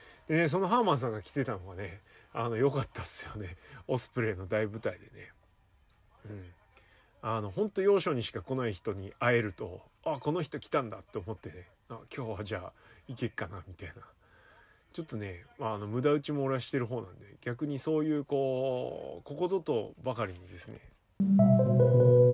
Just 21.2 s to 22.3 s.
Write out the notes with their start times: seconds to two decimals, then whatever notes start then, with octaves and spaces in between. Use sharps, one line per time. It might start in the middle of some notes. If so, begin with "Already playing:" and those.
Already playing: G3
21.39 B2 E5
21.59 C5
21.66 B2
21.80 B4
21.94 B2
22.00 B4